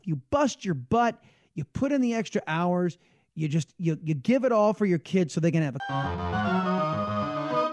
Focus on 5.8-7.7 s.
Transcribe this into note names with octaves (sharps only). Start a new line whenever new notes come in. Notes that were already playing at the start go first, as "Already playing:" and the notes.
Already playing: G5
C#3
F2
F2
G#2 F#5
F#3 F5
E5
F#3 D#5
D#3
G#2
G#2
D3
D#4
B3
D#5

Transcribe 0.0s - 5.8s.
You bust your butt, you put in the extra hours, you just you, you give it all for your kids so they can have a